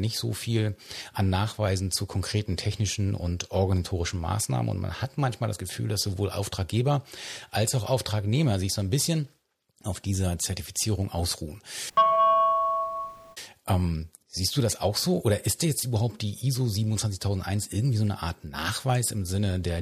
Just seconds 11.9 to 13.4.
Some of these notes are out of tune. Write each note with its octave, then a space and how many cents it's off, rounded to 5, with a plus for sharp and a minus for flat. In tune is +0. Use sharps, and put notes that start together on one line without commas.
E5 +0 C#6 +0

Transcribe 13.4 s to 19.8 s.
Ähm, Siehst du das auch so? Oder ist jetzt überhaupt die ISO 27001 irgendwie so eine Art Nachweis im Sinne der